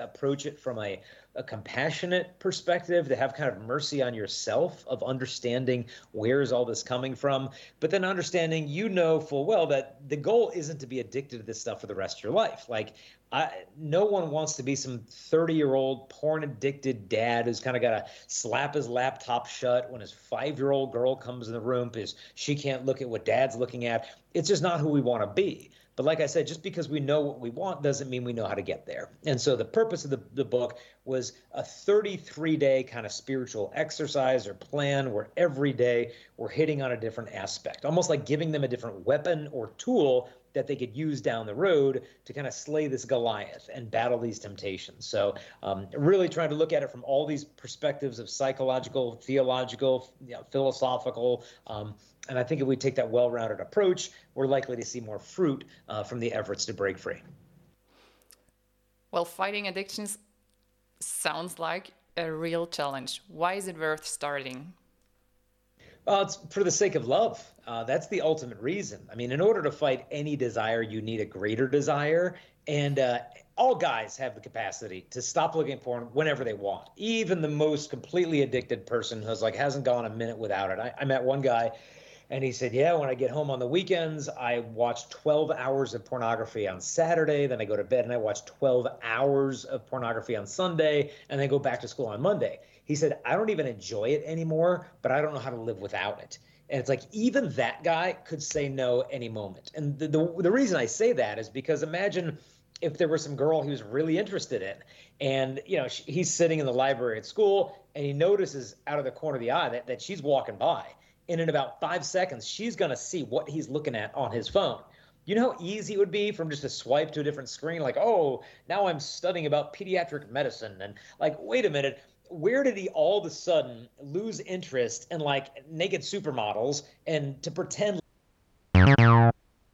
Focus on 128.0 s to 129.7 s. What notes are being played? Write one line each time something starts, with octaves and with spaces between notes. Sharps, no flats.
F#2
C#3
A#2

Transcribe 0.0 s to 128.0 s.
approach it from a a compassionate perspective to have kind of mercy on yourself of understanding where is all this coming from but then understanding you know full well that the goal isn't to be addicted to this stuff for the rest of your life like I, no one wants to be some 30 year old porn addicted dad who's kind of got to slap his laptop shut when his five year old girl comes in the room because she can't look at what dad's looking at. It's just not who we want to be. But like I said, just because we know what we want doesn't mean we know how to get there. And so the purpose of the, the book was a 33 day kind of spiritual exercise or plan where every day we're hitting on a different aspect, almost like giving them a different weapon or tool that they could use down the road to kind of slay this Goliath and battle these temptations. So, um, really trying to look at it from all these perspectives of psychological, theological, you know, philosophical. Um, and I think if we take that well rounded approach, we're likely to see more fruit uh, from the efforts to break free. Well, fighting addictions sounds like a real challenge. Why is it worth starting? Well, it's for the sake of love. Uh, that's the ultimate reason. I mean, in order to fight any desire, you need a greater desire. And uh, all guys have the capacity to stop looking at porn whenever they want. Even the most completely addicted person who's like hasn't gone a minute without it. I, I met one guy and he said, Yeah, when I get home on the weekends, I watch 12 hours of pornography on Saturday. Then I go to bed and I watch 12 hours of pornography on Sunday. And then go back to school on Monday. He said, I don't even enjoy it anymore, but I don't know how to live without it. And it's like even that guy could say no any moment. And the, the, the reason I say that is because imagine if there was some girl he was really interested in and you know he's sitting in the library at school and he notices out of the corner of the eye that, that she's walking by and in about five seconds, she's going to see what he's looking at on his phone. You know how easy it would be from just a swipe to a different screen? Like, oh, now I'm studying about pediatric medicine. And like, wait a minute, where did he all of a sudden lose interest in like naked supermodels and to pretend